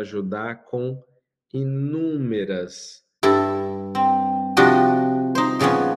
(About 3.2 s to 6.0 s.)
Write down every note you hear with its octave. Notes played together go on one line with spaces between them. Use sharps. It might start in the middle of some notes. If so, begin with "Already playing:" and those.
G2 E4 A4
C4
C3 F3 D4 F#4 G4 D#5
D#4 C5
A#2 C#3 F3 B3 C#4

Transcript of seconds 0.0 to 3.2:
ajudar com inúmeras